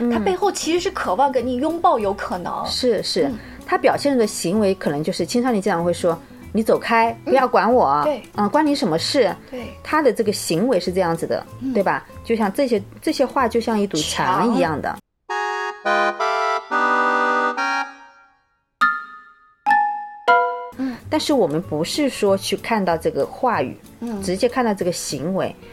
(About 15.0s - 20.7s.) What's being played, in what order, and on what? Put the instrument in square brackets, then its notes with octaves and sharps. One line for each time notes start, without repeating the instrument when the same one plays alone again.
[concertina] F#4 G#4 G#5 A#5
G#3 F4 B4 D#5 G5
G4 A4 E5 F5 B5 D6
B3 D4 D#4 G4 B4
C#4 G5 G#5 A#5
[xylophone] D#6 F6 A6
G#5 A5 A6
B4 F5 B5 F6